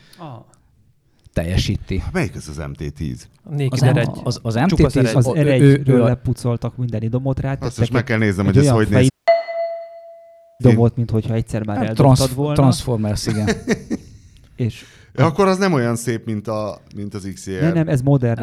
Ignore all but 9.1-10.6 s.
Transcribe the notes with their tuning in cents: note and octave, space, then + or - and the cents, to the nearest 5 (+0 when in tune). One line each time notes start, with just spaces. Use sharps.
E5 +30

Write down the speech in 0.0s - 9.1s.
Ah. Teljesíti. Melyik ez az MT-10? A Naked Az, az, az Csupasz MT-10 eregy. Az a- lepucoltak minden idomot rá. Azt most meg kell nézem, egy hogy ez olyan hogy néz ki.